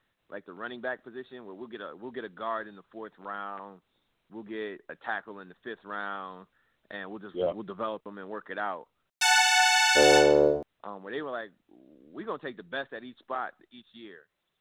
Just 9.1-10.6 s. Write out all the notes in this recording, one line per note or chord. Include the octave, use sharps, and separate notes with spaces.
F#5 A5
D2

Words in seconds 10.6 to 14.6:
um, where they were like, we're gonna take the best at each spot each year,